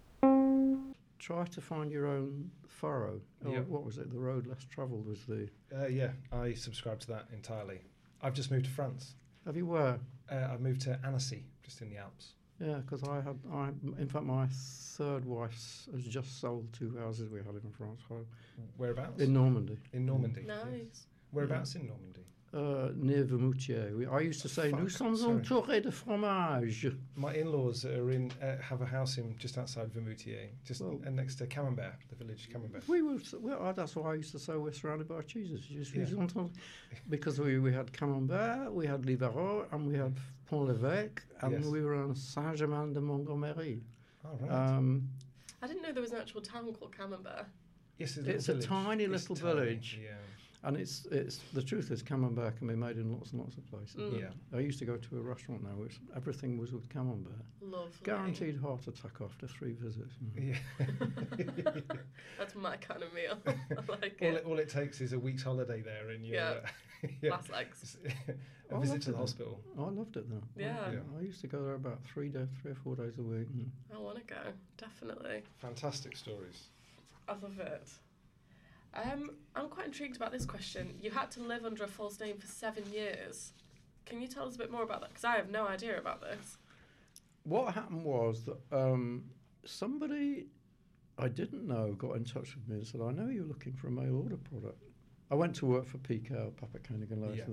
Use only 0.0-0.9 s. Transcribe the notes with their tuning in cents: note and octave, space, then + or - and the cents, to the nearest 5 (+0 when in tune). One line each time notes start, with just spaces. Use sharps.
C4 +40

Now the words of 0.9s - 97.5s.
Try to find your own furrow? Or Yeah. what was it? The road less travelled was the. Uh, yeah. I subscribe to that entirely. I've just moved to France. Have you where? Uh, I've moved to Annecy, just in the Alps. Yeah, because I had, I, in fact, my third wife has just sold two houses we had in France, Whereabouts? in Normandy, In Normandy. nice. Whereabouts in Normandy? Uh, near Vimoutiers. I used to say, Fuck, nous sommes sorry. entourés de fromage. My in-laws are in uh, have a house in just outside Vimoutiers, just Well- uh, next to Camembert, the village Camembert. We were, well, that's why I used to say we're surrounded by cheeses. Je Yeah. Because we, we had Camembert, we had Livarot, and we had Pont-l'Evêque, and Yes. we were in Saint-Germain de Montgommery. Oh, right. Um, I didn't know there was an actual town called Camembert. yes, it's a tiny little village. Yeah. And it's, it's the truth is Camembert can be made in lots and lots of places. Mm. Yeah. I used to go to a restaurant now which everything was with Camembert. Lovely. Guaranteed heart attack after three visits. you know. Yeah. That's my kind of meal. I like all, it. it, all it takes is a week's holiday there, and you're Yeah. uh, yeah. Last legs. a I visit to the it. hospital. I loved it though. Yeah. Yeah. I used to go there about three days, three or four days a week. and- I want to go. Definitely. Fantastic stories. I love it. Um, I'm quite intrigued about this question. You had to live under a false name for seven years. Can you tell us a bit more about that? Because I have no idea about this. What happened was that um, somebody I didn't know got in touch with me and said, I know you're looking for a mail order product. I went to work for PK, Papert Koenig and later Yeah.